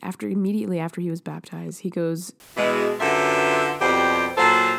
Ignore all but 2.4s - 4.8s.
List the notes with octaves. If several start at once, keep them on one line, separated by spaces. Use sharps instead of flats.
B2 E3 G#3
F#2 D3 F4 G4 B4 E5
F2 B2 G3 G4 C5
A#2 F#3 F4 A4 C5